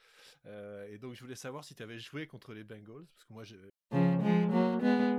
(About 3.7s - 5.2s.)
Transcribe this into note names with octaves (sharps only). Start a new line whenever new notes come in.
C#3 F3
F3 G#3
F#3 A#3
G#3 B3